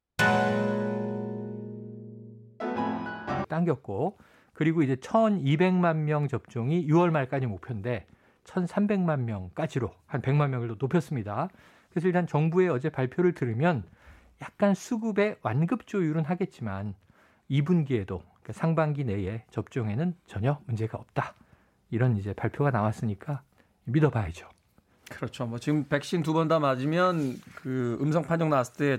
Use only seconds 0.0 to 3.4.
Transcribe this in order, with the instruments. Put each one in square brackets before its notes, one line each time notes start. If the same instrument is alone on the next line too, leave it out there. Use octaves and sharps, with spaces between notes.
[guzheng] A#2 F#3 G#3 B4 F#5 A5
[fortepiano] F#3 A3 B3 E5
F2 A2 G#5 B5
F#6
C#2 F#2 G3 F#5 D6 E6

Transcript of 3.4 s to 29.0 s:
당겼고 그리고 이제 1,200만 명 접종이 6월 말까지 목표인데 1,300만 명까지로 한 100만 명을 더 높였습니다. 그래서 일단 정부의 어제 발표를 들으면 약간 수급의 완급 조율은 하겠지만 2분기에도 그러니까 상반기 내에 접종에는 전혀 문제가 없다. 이런 이제 발표가 나왔으니까 믿어봐야죠. 그렇죠. 뭐 지금 백신 두번다 맞으면 그 음성 판정 나왔을